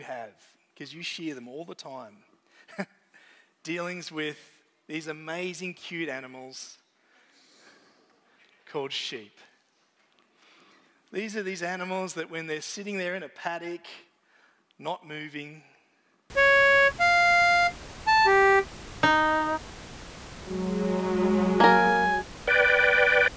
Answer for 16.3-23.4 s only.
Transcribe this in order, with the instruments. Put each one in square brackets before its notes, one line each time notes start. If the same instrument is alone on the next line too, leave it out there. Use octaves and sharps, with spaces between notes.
[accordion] C#5
F5
A5
G4
[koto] D#4
[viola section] F#3 G#3
[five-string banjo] A#3 A#4 [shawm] G#5
[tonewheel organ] B4 D5 G5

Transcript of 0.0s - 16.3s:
have, because you shear them all the time. Dealings with these amazing, cute animals called sheep. These are these animals that, when they're sitting there in a paddock, not moving,